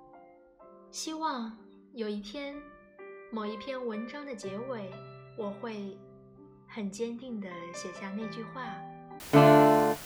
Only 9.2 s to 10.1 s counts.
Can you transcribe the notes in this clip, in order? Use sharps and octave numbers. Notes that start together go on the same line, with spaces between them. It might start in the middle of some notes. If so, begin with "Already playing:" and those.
D3 A3 D4 F4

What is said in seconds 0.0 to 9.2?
希望有一天，某一篇文章的结尾，我会很坚定地写下那句话，